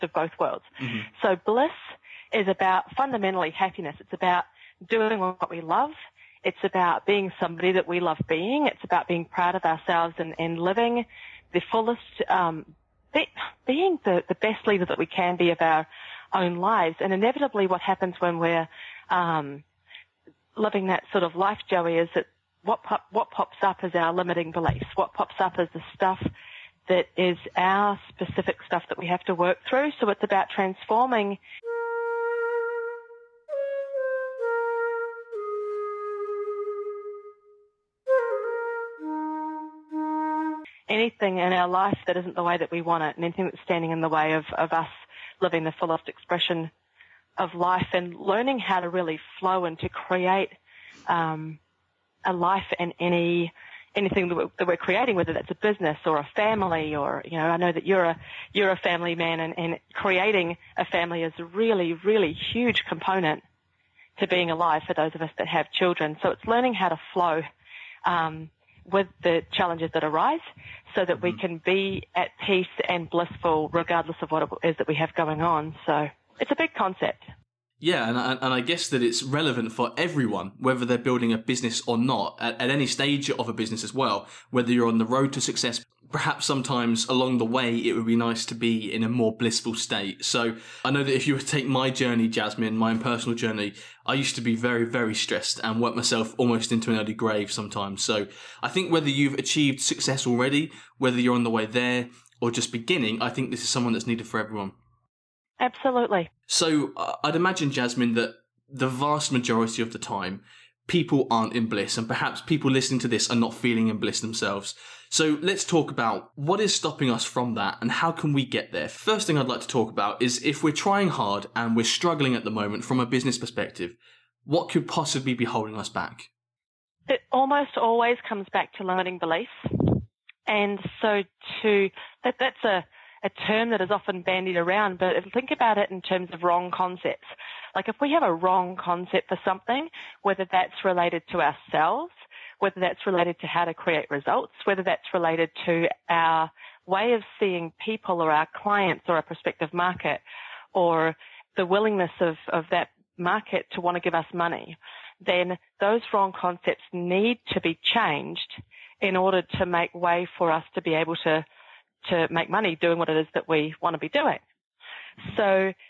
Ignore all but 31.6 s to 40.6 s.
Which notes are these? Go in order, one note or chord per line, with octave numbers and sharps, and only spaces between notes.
A#4
D#5
C#5
C#5
C5
A#4
A#4
G#4
C5
A#4
G#4
A#4
D#4
D#4